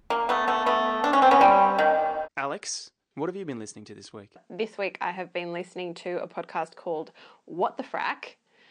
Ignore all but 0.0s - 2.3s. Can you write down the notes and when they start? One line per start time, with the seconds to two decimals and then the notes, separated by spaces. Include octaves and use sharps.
0.10 A#3
0.29 A3 B3
0.48 A3 B3
0.66 A3 B3
1.04 D4
1.13 C#4
1.22 C4
1.31 B3 C#4
1.41 G3
1.79 D#3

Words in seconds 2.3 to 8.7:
Alex, what have you been listening to this week? This week I have been listening to a podcast called What the Frack,